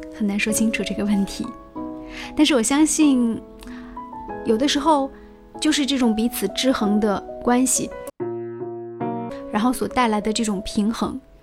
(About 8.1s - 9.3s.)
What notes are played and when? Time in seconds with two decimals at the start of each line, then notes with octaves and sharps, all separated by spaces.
8.20 A#2
8.60 A#2
9.00 B1 A#3